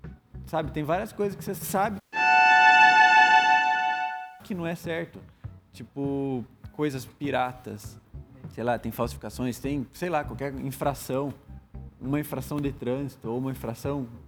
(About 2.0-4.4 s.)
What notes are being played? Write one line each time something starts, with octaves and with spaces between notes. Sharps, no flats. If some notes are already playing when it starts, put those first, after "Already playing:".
F#5 A5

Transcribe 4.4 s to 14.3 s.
que não é certo. Tipo, coisas piratas. Sei lá, tem falsificações, tem, sei lá, qualquer infração. Uma infração de trânsito ou uma infração